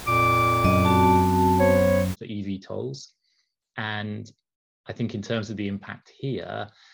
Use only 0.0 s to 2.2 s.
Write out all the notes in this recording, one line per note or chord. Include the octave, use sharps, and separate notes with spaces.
F2 A#2 D6
F#2 D#5
C4 F#4 A5
B3 C5 C#5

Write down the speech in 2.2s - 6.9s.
for eVTOLs. And i think in terms of the impact here